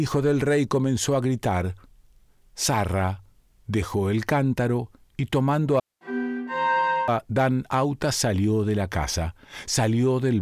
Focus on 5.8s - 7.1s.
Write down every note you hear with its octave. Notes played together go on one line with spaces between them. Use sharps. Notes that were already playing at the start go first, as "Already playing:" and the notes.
B3 G4
C5 A#5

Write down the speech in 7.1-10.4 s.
a Dan Auta salió de la casa, salió del